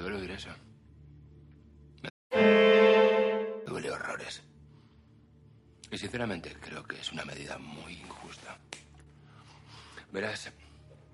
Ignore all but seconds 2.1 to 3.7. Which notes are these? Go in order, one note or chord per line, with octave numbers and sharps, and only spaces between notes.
G#3 A3 C5